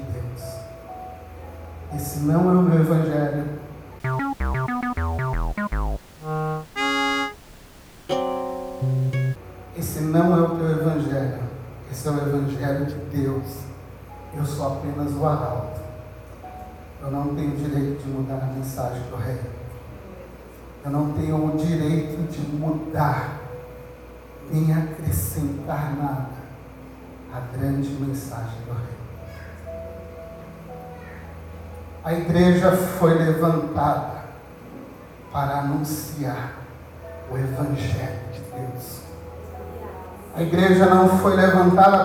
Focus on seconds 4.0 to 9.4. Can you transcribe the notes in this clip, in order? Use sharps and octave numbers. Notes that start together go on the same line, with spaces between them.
C3
C#4
C2
C3
B3
B3
E2
C3
E1
G#3
G#1
D#3
C#4 G#4
F#3 C4 D5
C3
C3 C#5